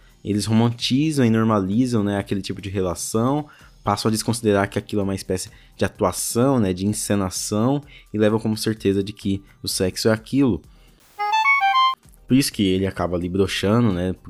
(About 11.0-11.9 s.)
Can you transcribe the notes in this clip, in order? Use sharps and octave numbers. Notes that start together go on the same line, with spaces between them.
G#4
A5
C#6
G5
C6